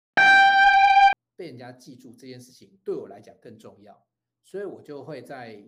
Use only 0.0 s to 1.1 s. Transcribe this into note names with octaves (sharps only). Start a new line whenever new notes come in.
G5